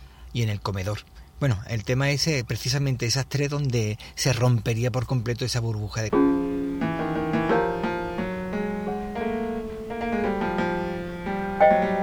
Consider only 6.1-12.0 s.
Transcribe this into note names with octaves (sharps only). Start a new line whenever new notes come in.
F3 C#4 F4 G#4
E3
D#3
D#3
E3
F3 G4 A#4 C#5 F5 A#5
F3
F#3
G#3
G#4 C#5 F#5
A#3
A3
A#3
A#3
G#3
G3 F#4 A4 C5
F3
F3
G3
C5 D#5 G5
F#3
G3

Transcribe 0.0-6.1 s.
y en el comedor. Bueno, el tema es precisamente esas tres donde se rompería por completo esa burbuja de